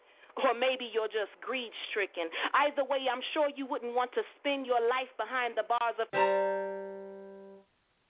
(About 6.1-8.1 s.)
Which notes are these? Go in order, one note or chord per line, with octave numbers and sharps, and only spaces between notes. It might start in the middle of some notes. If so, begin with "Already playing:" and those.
G3 C5 A5 A#5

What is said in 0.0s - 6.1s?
Or maybe you're just greed stricken. Either way, I'm sure you wouldn't want to spend your life behind the bars of